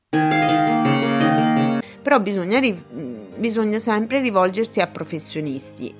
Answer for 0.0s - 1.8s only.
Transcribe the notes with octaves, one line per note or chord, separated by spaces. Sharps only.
D#3 G#5
G#3 F5
D#5
D#3 F5
A#3
C#3
A#3
D#3 D#5
A#3
C#3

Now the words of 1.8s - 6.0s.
però bisogna, bisogna sempre rivolgersi a professionisti.